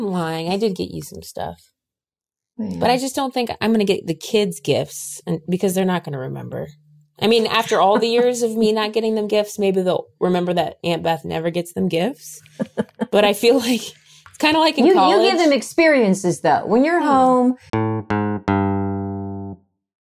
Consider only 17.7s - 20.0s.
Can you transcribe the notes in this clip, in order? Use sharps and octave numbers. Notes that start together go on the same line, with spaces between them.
A2
G#2
G2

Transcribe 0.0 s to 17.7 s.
lying. I did get you some stuff, but I just don't think I'm going to get the kids gifts and, because they're not going to remember. I mean, after all the years of me not getting them gifts, maybe they'll remember that Aunt Beth never gets them gifts. But I feel like it's kind of like in you, college. you give them experiences though. When you're hmm. home,